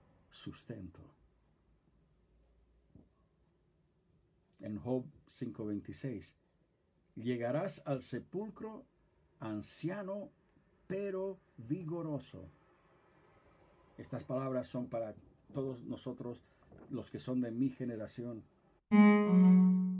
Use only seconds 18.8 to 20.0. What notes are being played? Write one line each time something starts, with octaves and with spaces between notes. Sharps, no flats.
G#3
F#3